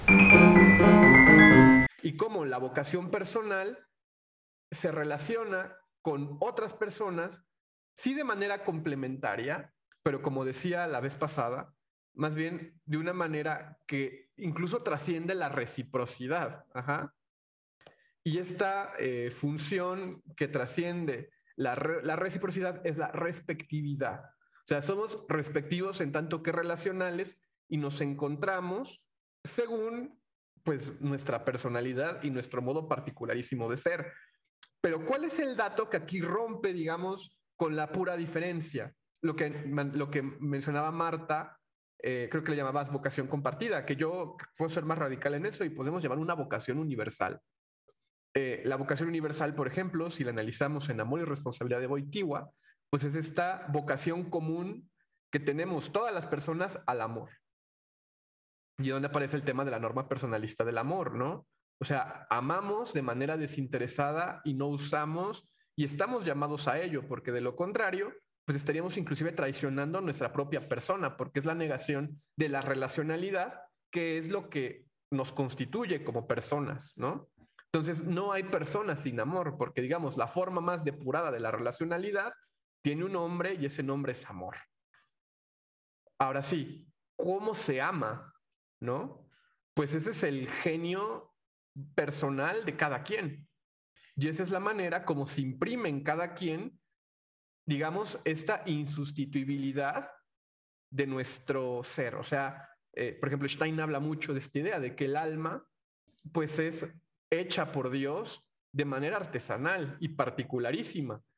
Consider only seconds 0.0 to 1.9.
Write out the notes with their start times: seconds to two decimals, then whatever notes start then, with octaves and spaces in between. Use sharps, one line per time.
0.08 G2 D7
0.19 D#7
0.30 F3 G#3 D7
0.55 G2 B6
0.79 F3 G#3
1.03 C3 B6
1.14 C7
1.26 D#3 G#3 B6
1.39 G#6
1.51 C3